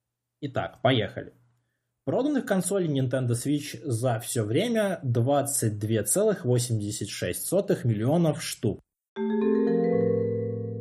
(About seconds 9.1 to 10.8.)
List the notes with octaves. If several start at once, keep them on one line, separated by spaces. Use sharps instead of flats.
A3 G4
G#4
C4 A4
A#4
F3 A#4
B4
A2
A#4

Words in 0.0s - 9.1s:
Итак, поехали. Проданных консолей Nintendo Switch за все время 22,86 миллионов штук.